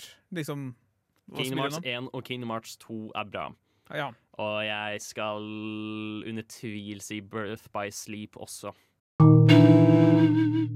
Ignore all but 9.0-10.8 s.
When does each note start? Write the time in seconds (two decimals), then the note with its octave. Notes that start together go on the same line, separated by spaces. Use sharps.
9.20 A#2 D#3
9.49 E3 D4 D#4